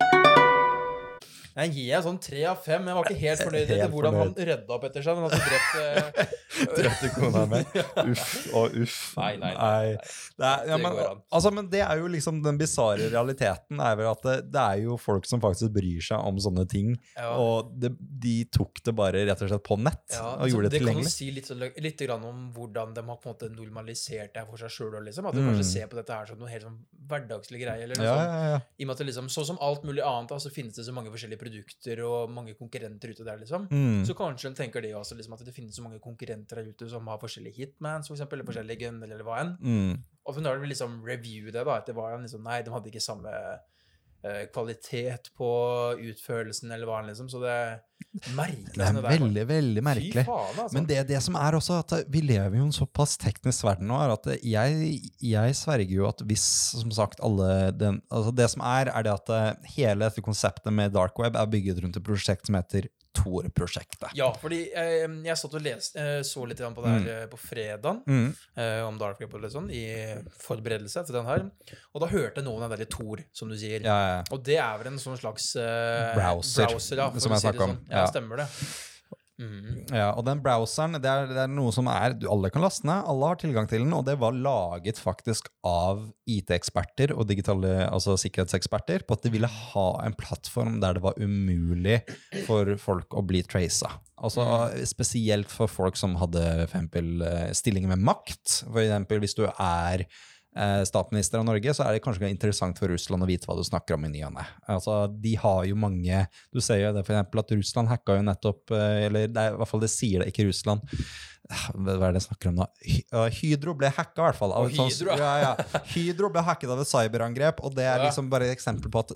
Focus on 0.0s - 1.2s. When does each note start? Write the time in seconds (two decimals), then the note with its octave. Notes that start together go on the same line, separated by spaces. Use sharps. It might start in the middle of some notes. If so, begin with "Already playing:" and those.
0.01 F#5
0.12 F#4
0.24 D5
0.36 B4